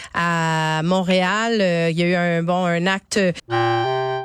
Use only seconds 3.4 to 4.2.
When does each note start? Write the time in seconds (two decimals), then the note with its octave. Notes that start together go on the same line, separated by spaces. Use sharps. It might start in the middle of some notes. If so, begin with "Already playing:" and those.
3.50 A#2 G5
3.85 C3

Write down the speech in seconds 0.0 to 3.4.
à Montréal? il y a eu un bon un acte